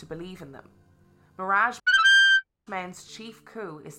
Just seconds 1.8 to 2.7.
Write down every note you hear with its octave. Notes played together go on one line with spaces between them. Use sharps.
F#6
G6
E6
G6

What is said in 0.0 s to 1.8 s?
believe in them? Mirage